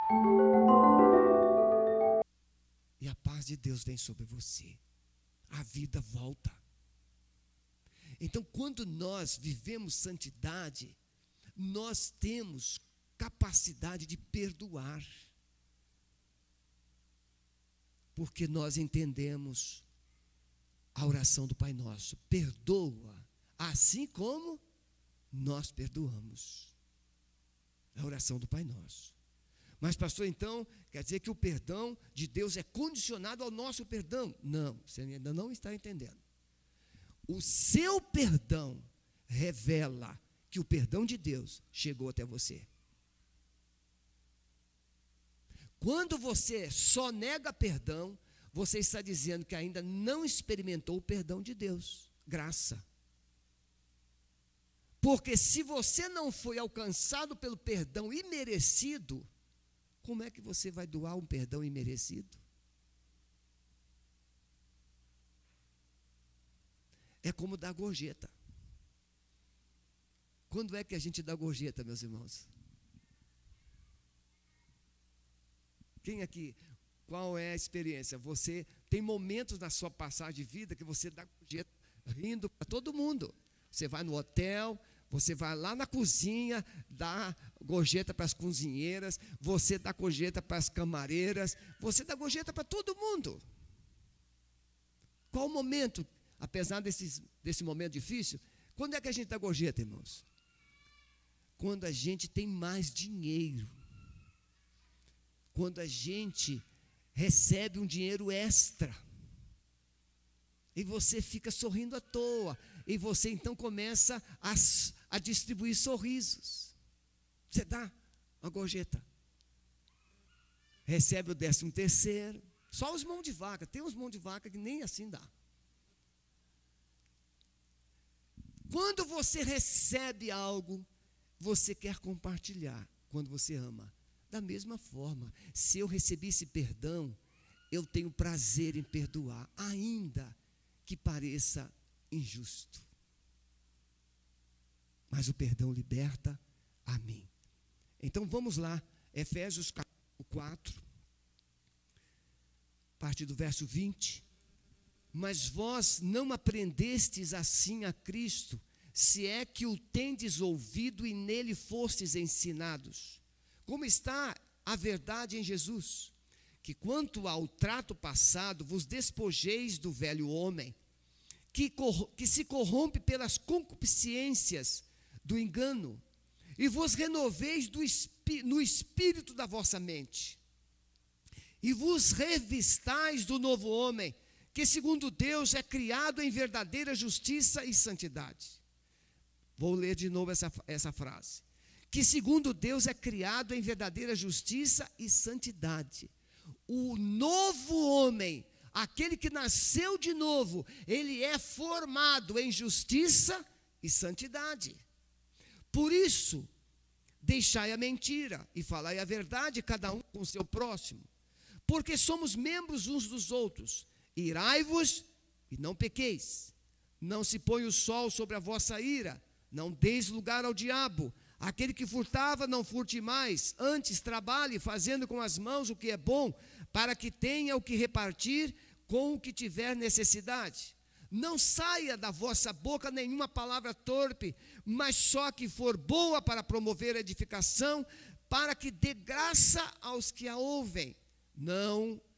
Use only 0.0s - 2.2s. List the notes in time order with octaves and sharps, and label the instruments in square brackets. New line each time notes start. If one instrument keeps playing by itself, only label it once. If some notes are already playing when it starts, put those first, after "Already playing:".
Already playing: [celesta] A5
[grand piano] A3 [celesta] G5
[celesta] G4
C5
[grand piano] A3 [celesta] F#5
[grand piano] B3 [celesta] C6
[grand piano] D4 [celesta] F#5
[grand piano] G4 [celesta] B4
[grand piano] F#4 [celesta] E5
[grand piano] F#4 [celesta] E5
[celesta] E5
A4
A4
E5
G5